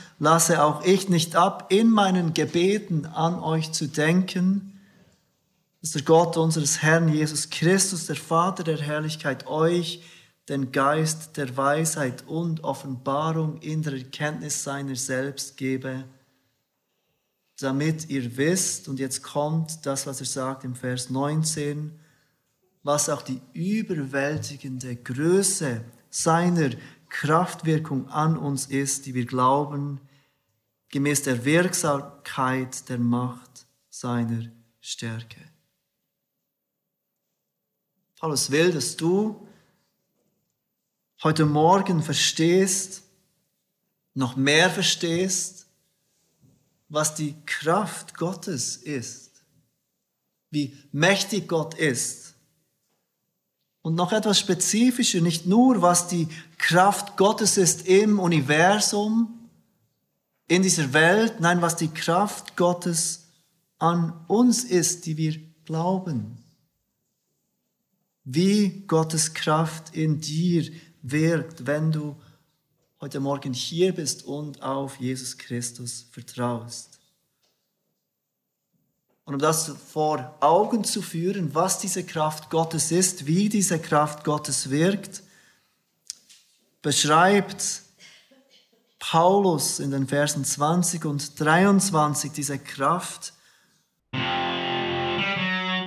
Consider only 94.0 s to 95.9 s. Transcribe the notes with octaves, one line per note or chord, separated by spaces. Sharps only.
F2 C3
G3
F#3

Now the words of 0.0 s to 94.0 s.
lasse auch ich nicht ab, in meinen Gebeten an euch zu denken, dass der Gott unseres Herrn Jesus Christus, der Vater der Herrlichkeit, euch den Geist der Weisheit und Offenbarung in der Erkenntnis seiner selbst gebe, damit ihr wisst, und jetzt kommt das, was er sagt im Vers 19, was auch die überwältigende Größe seiner Kraftwirkung an uns ist, die wir glauben, gemäß der Wirksamkeit der Macht seiner Stärke. Paulus will, dass du heute Morgen verstehst, noch mehr verstehst, was die Kraft Gottes ist, wie mächtig Gott ist. Und noch etwas spezifischer, nicht nur, was die Kraft Gottes ist im Universum, in dieser Welt, nein, was die Kraft Gottes an uns ist, die wir glauben. Wie Gottes Kraft in dir wirkt, wenn du heute Morgen hier bist und auf Jesus Christus vertraust. Und um das vor Augen zu führen, was diese Kraft Gottes ist, wie diese Kraft Gottes wirkt, beschreibt Paulus in den Versen 20 und 23 diese Kraft